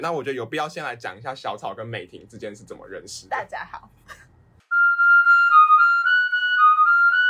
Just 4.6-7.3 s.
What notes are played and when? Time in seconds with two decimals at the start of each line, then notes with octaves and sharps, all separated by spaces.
4.71 F6
4.98 F6
5.24 F6
5.51 D#6
5.68 D#6
5.78 F6
6.05 F#6
6.31 F#6
6.58 D#6
6.76 D#6
6.85 F6
7.12 F#6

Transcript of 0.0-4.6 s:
那我觉得有必要先来讲一下小草跟美婷之间是怎么认识的。大家好。